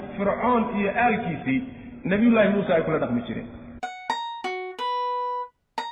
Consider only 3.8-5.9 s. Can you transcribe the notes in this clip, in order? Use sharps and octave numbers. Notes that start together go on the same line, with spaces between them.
F#5
A#5
F#4
B4
A#5